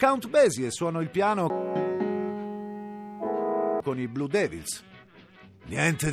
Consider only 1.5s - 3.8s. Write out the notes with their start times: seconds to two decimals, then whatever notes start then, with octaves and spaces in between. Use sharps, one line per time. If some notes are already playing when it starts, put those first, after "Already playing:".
Already playing: B2 F#3 G#3 C#4
1.75 F#3
2.00 G#3
3.22 D#3 G#3 A3 B3 E4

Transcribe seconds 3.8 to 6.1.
con i Blue Devils. Niente